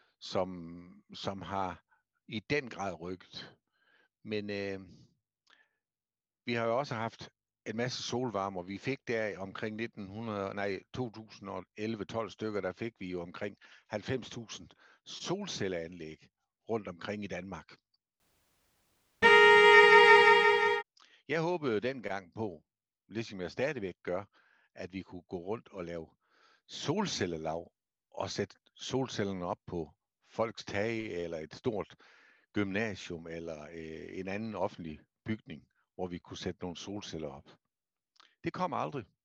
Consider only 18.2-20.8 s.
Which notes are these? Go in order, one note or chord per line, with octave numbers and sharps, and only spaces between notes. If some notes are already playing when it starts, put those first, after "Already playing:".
G#4 A#4